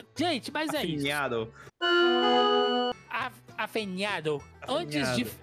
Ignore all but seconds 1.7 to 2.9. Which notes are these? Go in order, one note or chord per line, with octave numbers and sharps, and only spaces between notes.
F4 F#6
B3
G#4
B3
B3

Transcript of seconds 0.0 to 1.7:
Gente, mas é isso. Afinhado.